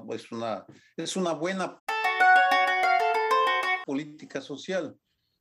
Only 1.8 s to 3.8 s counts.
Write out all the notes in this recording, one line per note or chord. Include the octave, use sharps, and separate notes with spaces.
A4
F#4
F#5
C#5
F#4
F#4
F5
A4
A4
C5
F#4
F#4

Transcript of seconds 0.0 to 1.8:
es una, es una buena